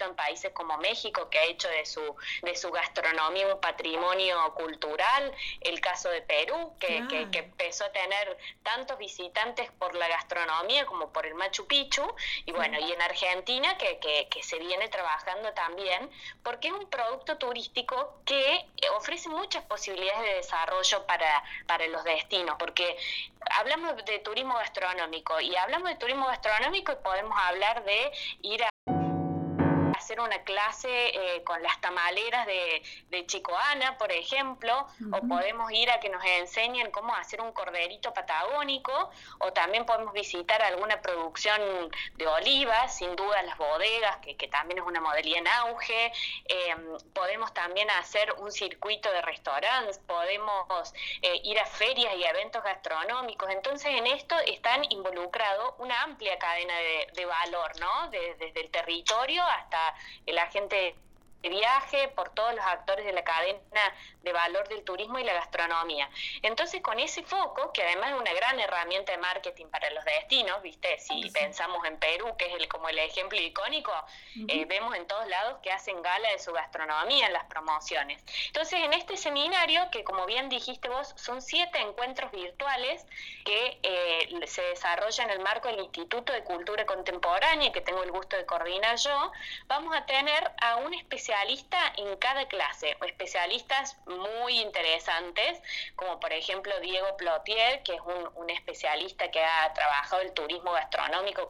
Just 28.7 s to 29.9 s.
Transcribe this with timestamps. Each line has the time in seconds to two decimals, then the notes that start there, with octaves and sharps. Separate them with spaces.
28.87 G1 F#2 E3 F#5
29.59 G1 F#2 E3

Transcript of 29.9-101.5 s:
hacer una clase eh, con las tamaleras de, de Chicoana, por ejemplo, o podemos ir a que nos enseñen cómo hacer un corderito patagónico, o también podemos visitar alguna producción de olivas, sin duda las bodegas, que, que también es una modalidad en auge, em, podemos también hacer un circuito de restaurantes, podemos eh, ir a ferias y eventos gastronómicos, entonces en esto están involucrados una amplia cadena de, valor, ¿no? desde el territorio hasta el agente de viaje, por todos los actores de la cadena de valor del turismo y la gastronomía. Entonces, con ese foco, que además es una gran herramienta de marketing para los destinos, ¿viste? Si pensamos en Perú, que es el, como el ejemplo icónico, eh, vemos en todos lados que hacen gala de su gastronomía en las promociones. Entonces, en este seminario, que como bien dijiste vos, son siete encuentros virtuales que eh, se desarrollan en el marco del Instituto de Cultura Contemporánea, que tengo el gusto de coordinar yo, vamos a tener a un especialista especialista en cada clase, especialistas muy interesantes, como por ejemplo Diego Plotier, que es un, especialista que ha trabajado el turismo gastronómico